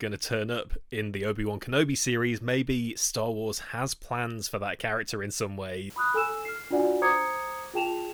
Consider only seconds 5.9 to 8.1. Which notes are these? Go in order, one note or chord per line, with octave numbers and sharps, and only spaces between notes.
B5 D#6 F#6
A4 G#5 E6 E7
F6 C7
D4 F4 F#4 D5 F#5 G#5
C5 A#5 D6 D#6 G#6 C#7
F4 G#4 G5 A5 E7 F7